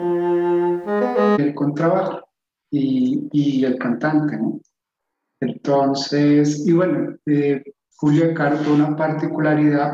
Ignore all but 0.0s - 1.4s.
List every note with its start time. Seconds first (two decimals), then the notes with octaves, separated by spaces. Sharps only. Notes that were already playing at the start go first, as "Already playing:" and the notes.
Already playing: F3
0.86 G#3
1.01 B3
1.16 G#3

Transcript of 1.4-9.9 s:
el contrabajo y, y, el cantante, ¿no? Entonces, y bueno, eh, Julio Caro tuvo una particularidad,